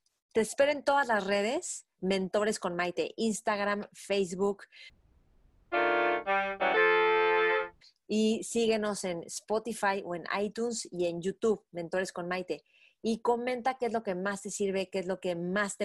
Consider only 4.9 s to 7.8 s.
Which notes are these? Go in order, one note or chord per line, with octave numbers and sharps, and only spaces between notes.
D#3 A3 D4 F4
G3
C#3 E3 F#3 G3 F#4
F3 A4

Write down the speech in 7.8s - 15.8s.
y síguenos en Spotify o en iTunes y en YouTube, Mentores con Maite. Y comenta qué es lo que más te sirve, qué es lo que más te